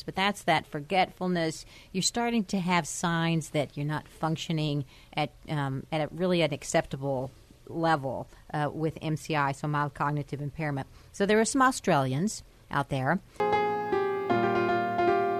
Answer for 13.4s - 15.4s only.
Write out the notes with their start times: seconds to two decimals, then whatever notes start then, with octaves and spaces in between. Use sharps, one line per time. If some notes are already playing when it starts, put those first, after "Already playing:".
Already playing: A#2 F3 G#4 C5
13.52 G#4
13.92 G4
14.30 A#2 G3 F4
14.43 G4
14.55 F4
14.69 F4
14.98 F4
15.07 G4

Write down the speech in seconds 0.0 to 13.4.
But that's that forgetfulness. You're starting to have signs that you're not functioning at um, at a really an acceptable level uh, with MCI, so mild cognitive impairment. So there are some Australians out there,